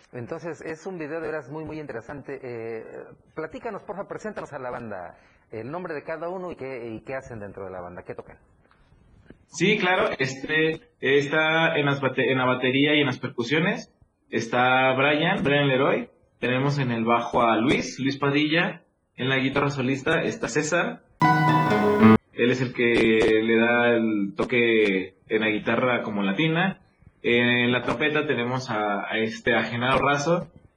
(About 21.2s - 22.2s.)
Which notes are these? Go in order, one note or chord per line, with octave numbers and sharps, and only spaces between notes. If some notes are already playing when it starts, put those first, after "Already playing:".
D#3 F#5 B5
B1 A5
F#2 G#3
A2 A3